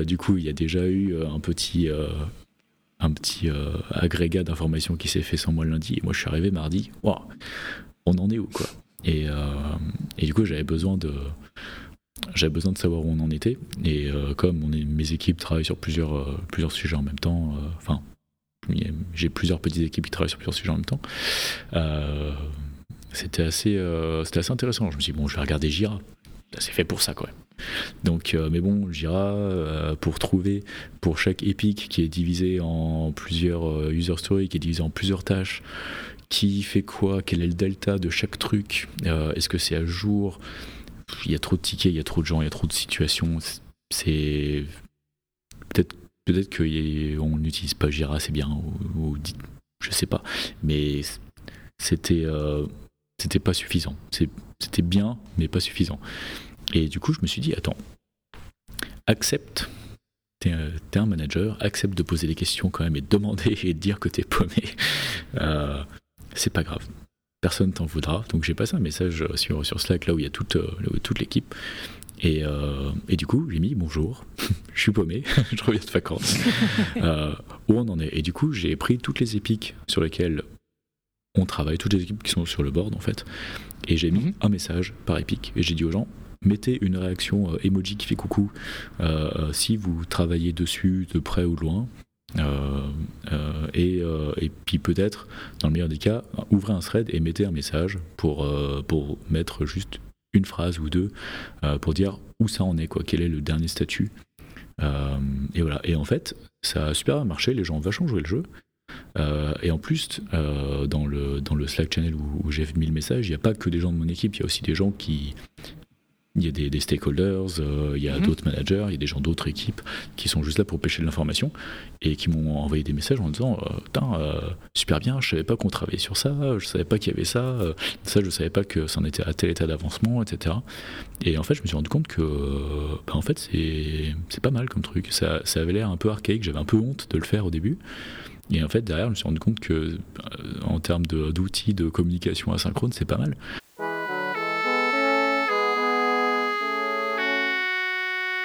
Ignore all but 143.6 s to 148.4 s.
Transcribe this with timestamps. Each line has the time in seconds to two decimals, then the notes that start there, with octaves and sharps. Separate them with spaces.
143.78 E3 G#3 B4
144.07 D3 F#3
144.35 E3 G#3 A4
144.63 G#3 B3
144.92 A3 C#4
145.48 G#3 B3 G#4
145.77 G#3 B3
146.61 A3 C#4
147.18 F#4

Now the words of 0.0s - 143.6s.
du coup, il y a déjà eu un petit un petit euh, agrégat d'informations qui s'est fait sans moi le lundi. Et moi, je suis arrivé mardi. on en est où, quoi? Et, euh, et, du coup, j'avais besoin de. J'avais besoin de savoir où on en était. Et euh, comme mes équipes travaillent sur plusieurs, plusieurs sujets en même temps, enfin, j'ai plusieurs petites équipes qui travaillent sur plusieurs sujets en même temps, c'était assez, c'était assez intéressant. Je me suis dit, bon, je vais regarder Jira. C'est fait pour ça, quand même. Donc, euh, mais bon, Jira, euh, pour trouver pour chaque épique qui est divisé en plusieurs euh, user stories, qui est divisé en plusieurs tâches, qui fait quoi, quel est le delta de chaque truc, est-ce que c'est à jour, il y a trop de tickets, il y a trop de gens, il y a trop de situations, c'est peut-être peut-être qu'on n'utilise pas Jira c'est bien ou, je sais pas. Mais c'était c'était pas suffisant. C'était bien mais pas suffisant et du coup, je me suis dit, attends, accepte, t'es un manager, accepte de poser des questions quand même et de demander et de dire que t'es paumé. Euh, c'est pas grave. Personne t'en voudra. Donc j'ai passé un message sur, sur Slack, là où il y a toute, euh, toute l'équipe. Et, euh, et, du coup, j'ai mis bonjour, je suis paumé, je reviens de vacances. où on en est Et du coup, j'ai pris toutes les épiques sur lesquelles on travaille, toutes les équipes qui sont sur le board en fait. Et j'ai mis mhm. un message par épique. Et j'ai dit aux gens, mettez une réaction euh, emoji qui fait coucou euh, euh, si vous travaillez dessus de près ou loin. et, puis peut-être, dans le meilleur des cas, ouvrez un thread et mettez un message pour, mettre juste une phrase ou deux pour dire où ça en est, quoi, quel est le dernier statut. et voilà. Et en fait, ça a super marché, les gens ont vachement joué le jeu. Et en plus, dans, le, dans le Slack channel où, j'ai mis le message, il n'y a pas que des gens de mon équipe, il y a aussi des gens qui. Il y a des, stakeholders, euh, il y a mhm. d'autres managers, il y a des gens d'autres équipes qui sont juste là pour pêcher de l'information et qui m'ont envoyé des messages en disant Putain, super bien, je savais pas qu'on travaillait sur ça, je savais pas qu'il y avait ça, ça, je savais pas que ça en était à tel état d'avancement, etc. Et en fait, je me suis rendu compte que, bah, en fait, c'est pas mal comme truc. Ça, ça avait l'air un peu archaïque, j'avais un peu honte de le faire au début. Et en fait, derrière, je me suis rendu compte que, euh, en termes d'outils de, communication asynchrone, c'est pas mal.